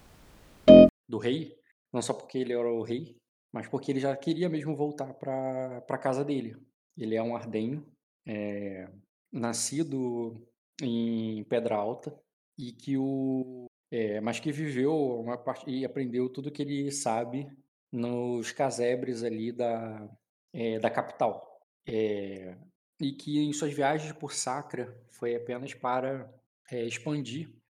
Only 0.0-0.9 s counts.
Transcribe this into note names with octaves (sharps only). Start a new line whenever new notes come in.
F1 D#5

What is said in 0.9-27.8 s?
do rei, não só porque ele era o rei, mas porque ele já queria mesmo voltar para a casa dele. Ele é um ardenho, é, nascido em Pedra Alta e que o é, mas que viveu parte e aprendeu tudo que ele sabe nos casebres ali da, é, da capital. É, e que em suas viagens por Sacra foi apenas para é, expandir